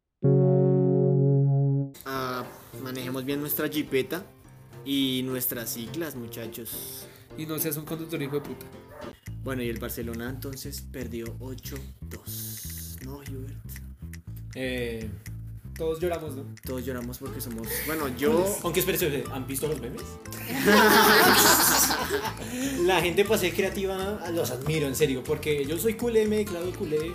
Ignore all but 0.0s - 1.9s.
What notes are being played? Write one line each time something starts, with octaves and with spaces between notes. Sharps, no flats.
C#3 F#3